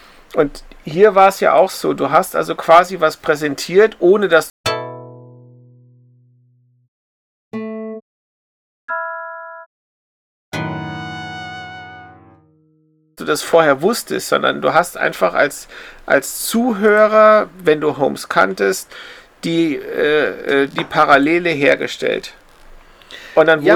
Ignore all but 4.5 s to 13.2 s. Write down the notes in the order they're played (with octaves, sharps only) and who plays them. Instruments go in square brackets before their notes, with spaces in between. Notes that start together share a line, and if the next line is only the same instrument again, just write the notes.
[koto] B2 E4 A4 A5
[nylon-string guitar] A3
[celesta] E5 B5 E6 F6 G#6
[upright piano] F#2 A2 [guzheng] D#3 B4 C6 [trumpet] F#5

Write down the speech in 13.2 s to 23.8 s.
du das vorher wusstest, sondern du hast einfach als, als Zuhörer, wenn du Holmes kanntest, die, äh, äh, die Parallele hergestellt. Und dann Ja.